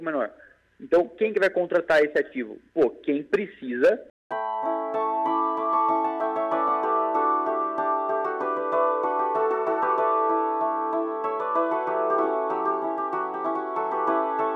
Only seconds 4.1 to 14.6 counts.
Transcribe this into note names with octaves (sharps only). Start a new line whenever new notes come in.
A3 G5 B5
C#4 E4
A3 A5 C#6
C#4 E4 B5 D6
A3 B5 D6
A5 C#6
C#4 E4 A5 C#6
F#5 A5
A3 E5 G5
C#5 E5
C#4 E4 B4 D5
D5 F#5
A3 G4 B4
D4 F#4 A4
A3 G4
D4 G4
A3 G4
F#4 A4
D4 G4 B4
B4 D5
A3 B4 D5
D4 F#4 A4
G4
A3 F#4 A4
F#4 A4
E4 F#4 A4
G4 B4
A3 B4 D5
E4
A3
E4
A3 C#5 E5
B4 D5
E4 B4 D5
F#4 A4
F#3 G4
G4
C#4 E4 F#4
F#3 G4
G4
C#4 E4
G4
F#3 F#4
G4
C#4 E4
F#4
F#3 F#4 A4
G4 B4
C#4 E4 G4 B4
A3 A4 C#5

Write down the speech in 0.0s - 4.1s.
menor. Então, quem que vai contratar esse ativo? Pô, quem precisa